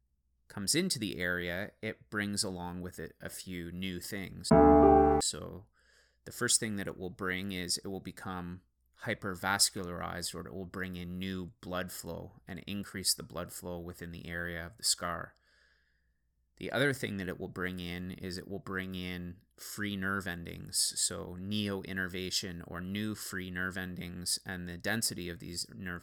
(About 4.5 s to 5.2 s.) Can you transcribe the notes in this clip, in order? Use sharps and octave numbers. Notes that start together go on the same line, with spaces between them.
D2
G4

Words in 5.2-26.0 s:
So, the first thing that it will bring is it will become hypervascularized or it will bring in new blood flow and increase the blood flow within the area of the scar. The other thing that it will bring in is it will bring in free nerve endings, so neo innervation or new free nerve endings, and the density of these nerve